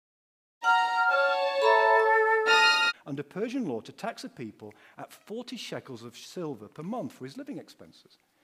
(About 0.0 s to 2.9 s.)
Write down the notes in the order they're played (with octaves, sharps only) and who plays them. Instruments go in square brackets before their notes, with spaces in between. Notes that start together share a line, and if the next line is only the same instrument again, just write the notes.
[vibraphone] F#5 [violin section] A#5 [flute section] F6
[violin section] C#5 A5
[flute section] A4 [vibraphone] E5 A#5 B5
[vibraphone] E6
[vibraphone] A5 [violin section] D#6 F6 A#6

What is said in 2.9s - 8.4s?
under Persian law, to tax the people at 40 shekels of silver per month for his living expenses.